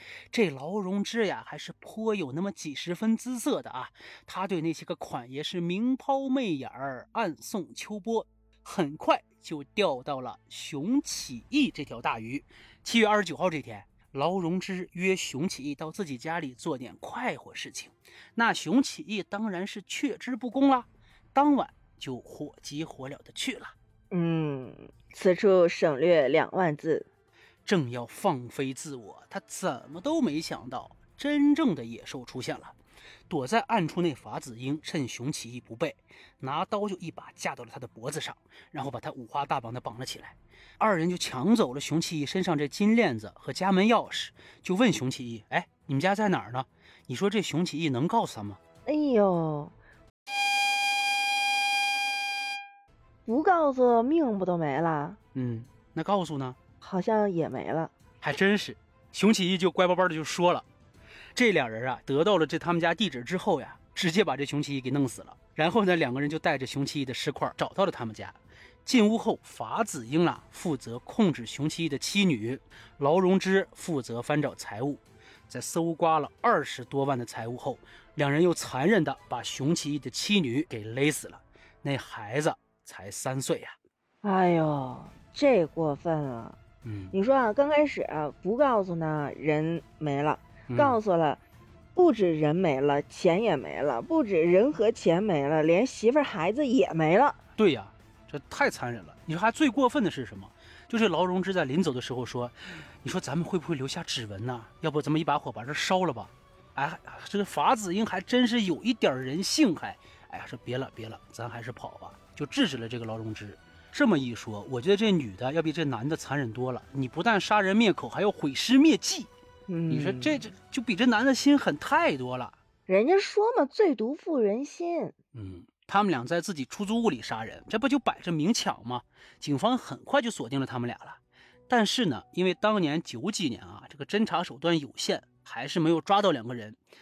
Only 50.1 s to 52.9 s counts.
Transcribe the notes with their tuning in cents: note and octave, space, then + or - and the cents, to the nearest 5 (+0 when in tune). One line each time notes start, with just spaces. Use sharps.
G5 +45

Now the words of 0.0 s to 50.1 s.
这劳荣枝呀，还是颇有那么几十分姿色的啊。他对那些个款爷是明抛媚眼儿，暗送秋波，很快就钓到了熊起义这条大鱼。七月二十九号这天，劳荣枝约熊起义到自己家里做点快活事情，那熊起义当然是却之不恭啦。当晚。就火急火燎的去了。嗯，此处省略两万字。正要放飞自我，他怎么都没想到，真正的野兽出现了。躲在暗处那法子英趁熊起义不备，拿刀就一把架到了他的脖子上，然后把他五花大绑的绑了起来。二人就抢走了熊起义身上这金链子和家门钥匙，就问熊起义：“哎，你们家在哪儿呢？你说这熊起义能告诉他吗？”哎呦！